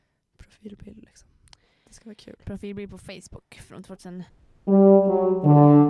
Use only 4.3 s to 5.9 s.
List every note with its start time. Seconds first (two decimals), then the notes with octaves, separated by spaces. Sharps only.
4.68 G3
5.08 F#3
5.45 D3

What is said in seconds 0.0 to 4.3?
profilbild. Liksom. Det ska vara kul. Profilbild på Facebook från 2007.